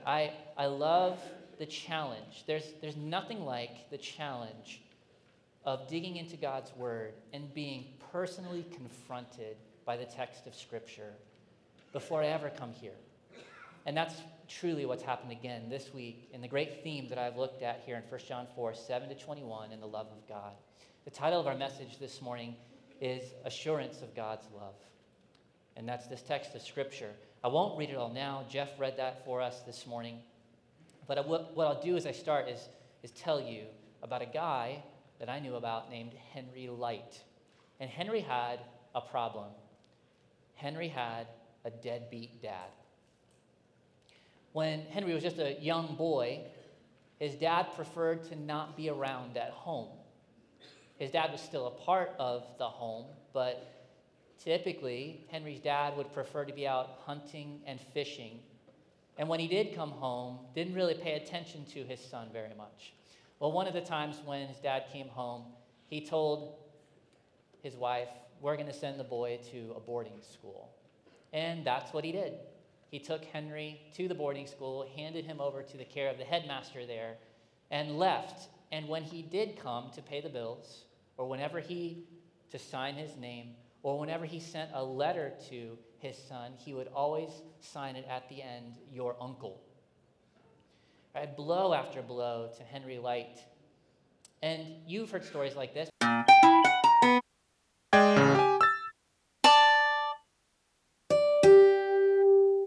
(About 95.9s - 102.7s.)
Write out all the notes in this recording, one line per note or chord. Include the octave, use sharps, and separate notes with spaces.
A#2
G5
E4
F#5
A#5
B3
G#3 D5 G5 G#6
A1 C#3
G4 G#5
E6 A6
D5 A5
D5
G4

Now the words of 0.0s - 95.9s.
I, I love the challenge. There's, there's nothing like the challenge of digging into God's Word and being personally confronted by the text of Scripture before I ever come here. And that's truly what's happened again this week in the great theme that I've looked at here in 1 John 4 7 to 21 in the love of God. The title of our message this morning is Assurance of God's Love. And that's this text of Scripture. I won't read it all now. Jeff read that for us this morning. But what I'll do as I start is, is tell you about a guy that I knew about named Henry Lyte. And Henry had a problem. Henry had a deadbeat dad. When Henry was just a young boy, his dad preferred to not be around at home. His dad was still a part of the home, but typically Henry's dad would prefer to be out hunting and fishing. And when he did come home, didn't really pay attention to his son very much. Well, one of the times when his dad came home, he told his wife, We're going to send the boy to a boarding school. And that's what he did. He took Henry to the boarding school, handed him over to the care of the headmaster there, and left. And when he did come to pay the bills, or whenever he to sign his name, or whenever he sent a letter to his son, he would always sign it at the end, your uncle. Right? Blow after blow to Henry Lyte. And you've heard stories like this.